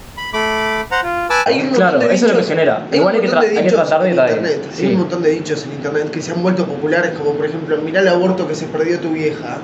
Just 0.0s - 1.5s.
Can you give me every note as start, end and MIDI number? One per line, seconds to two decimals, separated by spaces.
0.17 0.30 83
0.33 0.81 57
0.33 0.81 83
0.33 0.81 86
0.91 1.00 72
0.91 1.00 78
0.91 1.00 82
1.03 1.26 65
1.30 1.44 71
1.30 1.44 80
1.30 1.44 81
1.30 1.44 86
1.30 1.44 88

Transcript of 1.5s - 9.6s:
Hay un montón Claro, de eso es lo dichos- que genera. hay Igual un hay que montón tra- de hay que dichos tratar de- internet, sí. Hay un montón de dichos en internet que se han vuelto populares, como por ejemplo, mirá el aborto que se perdió tu vieja.